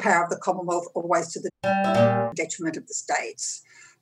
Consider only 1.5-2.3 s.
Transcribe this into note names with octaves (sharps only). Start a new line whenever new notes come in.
G3
E4
A#2 G4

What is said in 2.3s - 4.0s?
detriment of the states.